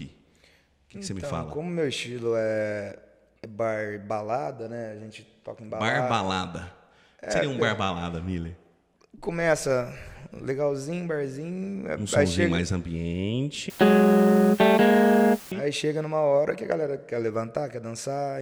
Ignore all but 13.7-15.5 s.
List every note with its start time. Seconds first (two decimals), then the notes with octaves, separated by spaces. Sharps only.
13.81 F#3 G#3
14.60 G3 A3
14.79 G#3 A#3